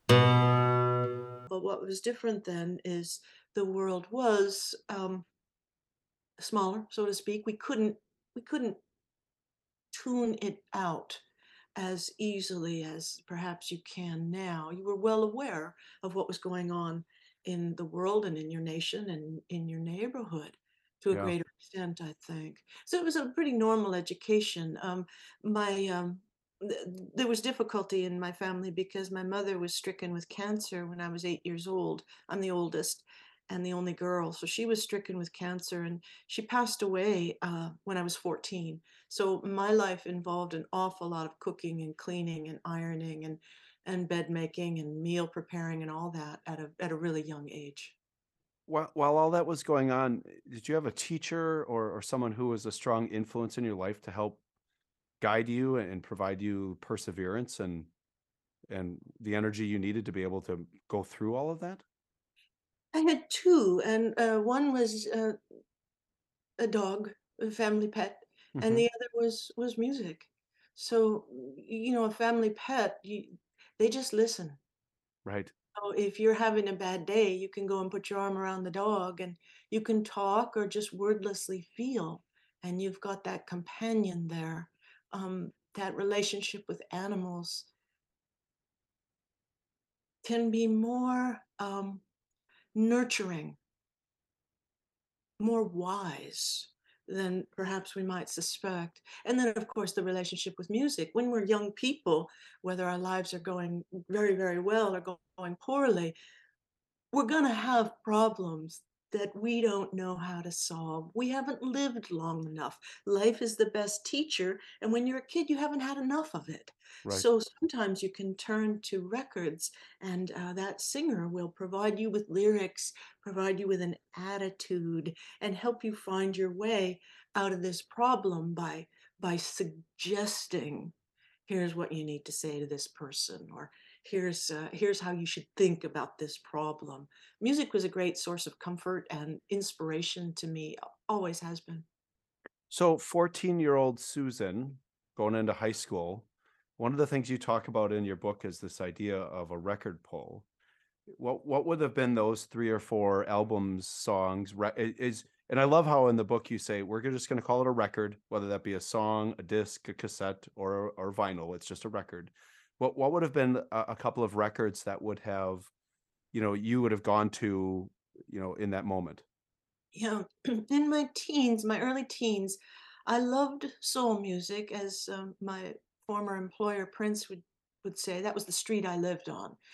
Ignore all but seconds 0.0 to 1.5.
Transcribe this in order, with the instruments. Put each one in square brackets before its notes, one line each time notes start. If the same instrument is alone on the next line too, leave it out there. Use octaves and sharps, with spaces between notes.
[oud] B2